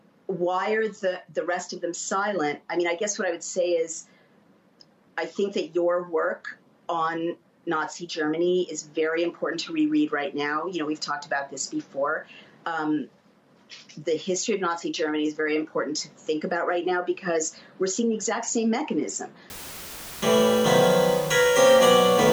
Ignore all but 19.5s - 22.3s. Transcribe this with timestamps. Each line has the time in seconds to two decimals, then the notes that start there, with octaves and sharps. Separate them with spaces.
20.23 A2 E3 G3
20.65 D#3 F3 F#3 B3
21.31 A#4 B4 C#5
21.56 A#3 C4 C#4 G4 C5
21.81 B2 F#3 D5 F#5
22.18 B1 A2 D#3 B3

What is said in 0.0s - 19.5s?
why are the the rest of them silent? I mean, I guess what I would say is, I think that your work on Nazi Germany is very important to reread right now. You know, we've talked about this before. Um, the history of Nazi Germany is very important to think about right now because we're seeing the exact same mechanism.